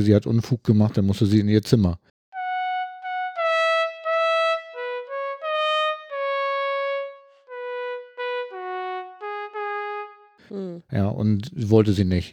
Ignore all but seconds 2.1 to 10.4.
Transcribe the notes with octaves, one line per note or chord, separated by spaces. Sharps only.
F#5
F#5
E5
E5
B4
C#5
D#5
C#5
B4
B4
F#4
G#4
G#4